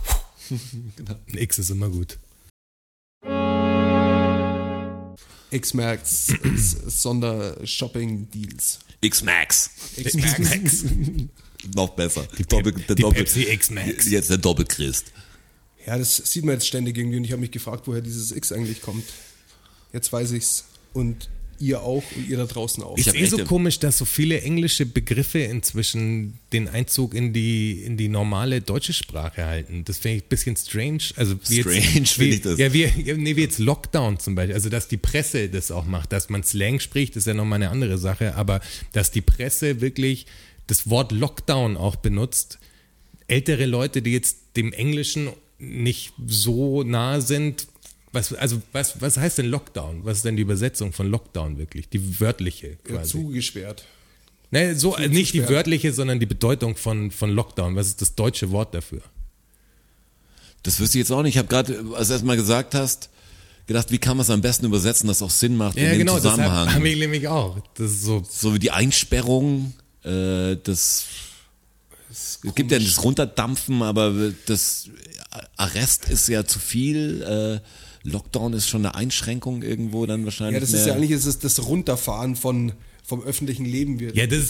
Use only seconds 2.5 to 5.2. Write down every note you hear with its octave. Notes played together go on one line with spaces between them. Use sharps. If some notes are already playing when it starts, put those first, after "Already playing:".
F#2 A3 C#4 G#4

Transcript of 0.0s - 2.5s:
Ein X ist immer gut.